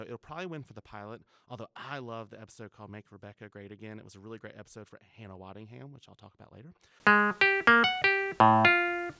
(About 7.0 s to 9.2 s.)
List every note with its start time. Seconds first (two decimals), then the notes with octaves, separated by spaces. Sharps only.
7.07 G#3
7.41 G4
7.67 A#3
7.84 F#5
8.04 G4
8.40 A2
8.65 F4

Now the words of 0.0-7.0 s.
It'll probably win for the pilot. Although I love the episode called "Make Rebecca Great Again." It was a really great episode for Hannah Waddingham, which I'll talk about later.